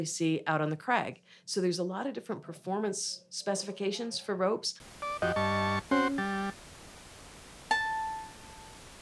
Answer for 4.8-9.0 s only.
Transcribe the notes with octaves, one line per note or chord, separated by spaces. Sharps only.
D5
F2 F#4 G4 D#5
G2 A5 C#6
C4 C#4 F#4 C5
G3 A6
A5